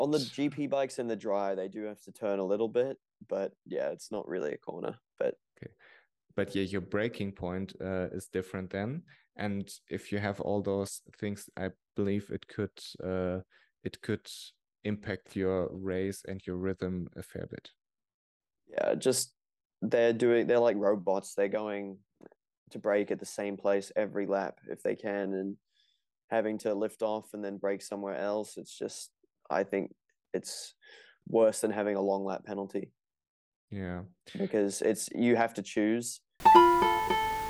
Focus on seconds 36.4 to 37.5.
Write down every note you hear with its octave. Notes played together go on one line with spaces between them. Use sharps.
A5
F4 B5
A4
A4